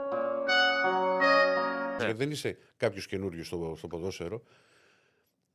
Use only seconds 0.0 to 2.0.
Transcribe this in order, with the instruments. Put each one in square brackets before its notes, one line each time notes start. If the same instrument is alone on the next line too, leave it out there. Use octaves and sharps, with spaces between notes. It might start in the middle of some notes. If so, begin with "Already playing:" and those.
Already playing: [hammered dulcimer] C#4
A#2
[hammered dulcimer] G#4 [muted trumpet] F#5
[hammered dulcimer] F#3
[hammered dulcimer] C#4 [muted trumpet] D#5
[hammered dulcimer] A#3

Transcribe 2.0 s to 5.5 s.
Ναι. γιατί δεν είσαι κάποιος καινούριο στο, στο ποδόσφαιρο.